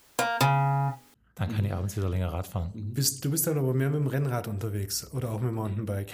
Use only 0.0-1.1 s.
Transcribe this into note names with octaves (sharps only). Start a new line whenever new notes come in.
A#3
C#3